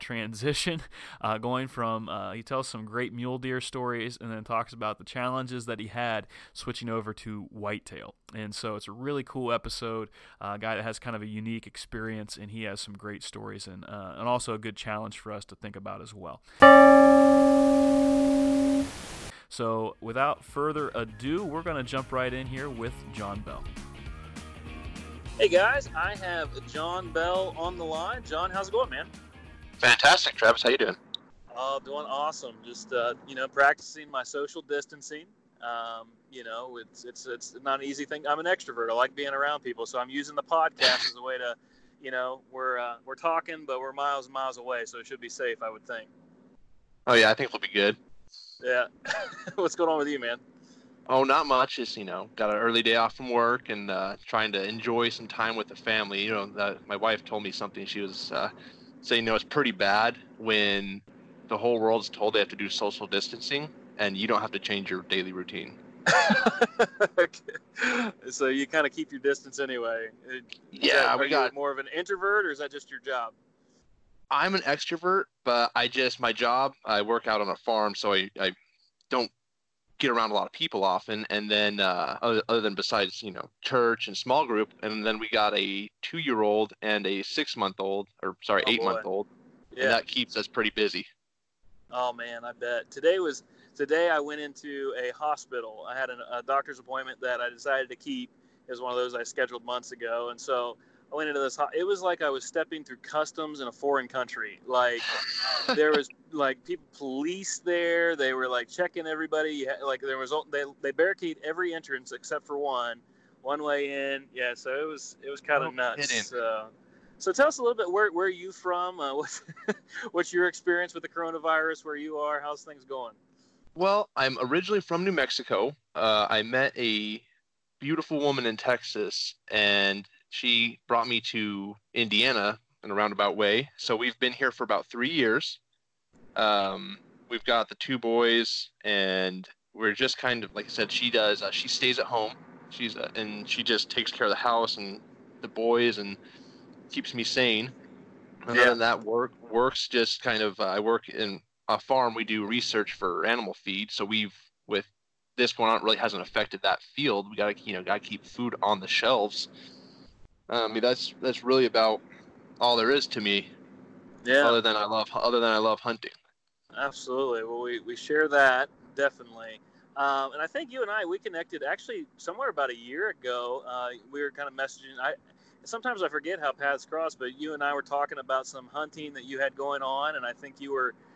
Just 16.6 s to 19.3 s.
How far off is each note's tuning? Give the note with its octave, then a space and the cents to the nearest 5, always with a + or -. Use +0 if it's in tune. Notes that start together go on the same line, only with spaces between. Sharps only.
C#4 -25 D5 +0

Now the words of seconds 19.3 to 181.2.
So without further ado, we're going to jump right in here with John Bell. Hey guys, I have John Bell on the line. John, how's it going, man? Fantastic, Travis. How you doing? Oh, doing awesome. Just uh, you know, practicing my social distancing. Um, you know, it's it's it's not an easy thing. I'm an extrovert. I like being around people, so I'm using the podcast as a way to, you know, we're uh, we're talking, but we're miles and miles away, so it should be safe, I would think. Oh yeah, I think we'll be good. Yeah. What's going on with you, man? Oh, not much. Just you know, got an early day off from work and uh, trying to enjoy some time with the family. You know, uh, my wife told me something. She was uh, saying, you know, it's pretty bad when the whole world's told they have to do social distancing and you don't have to change your daily routine. so you kind of keep your distance anyway. Is Yeah, that- are we you got. more of an introvert, or is that just your job? I'm an extrovert, but I just my job. I work out on a farm, so I, I don't get around a lot of people often. And then uh, other, other than besides you know church and small group, and then we got a two year old and a six month old, or sorry, Oh, eight month boy. old. Yeah. And that keeps us pretty busy. Oh man, I bet. Today was today. I went into a hospital. I had an, a doctor's appointment that I decided to keep. It was one of those I scheduled months ago, and so I went into this. ho- It was like I was stepping through customs in a foreign country. Like there was like people, police there. They were like checking everybody. Like there was they they barricade every entrance except for one, one way in. Yeah, so it was it was kind of kidding. nuts. So, so tell us a little bit where where are you from? Uh, what's what's your experience with the coronavirus? Where you are? How's things going? Well, I'm originally from New Mexico. Uh, I met a beautiful woman in Texas, and she brought me to Indiana in a roundabout way. So we've been here for about three years. Um, we've got the two boys, and we're just kind of like I said. She does. Uh, she stays at home. She's uh, and she just takes care of the house and the boys and keeps me sane. And Yeah. that, work works just kind of. Uh, I work in a farm. We do research for animal feed, so we've with this going on, it really hasn't affected that field. We got to you know got to keep food on the shelves. I mean that's that's really about all there is to me. Yeah, Other than I love other than I love hunting. absolutely. Well, we, we share that definitely. Um, and I think you and I we connected actually somewhere about a year ago. Uh, we were kind of messaging. I sometimes I forget how paths cross, but you and I were talking about some hunting that you had going on, and I think you were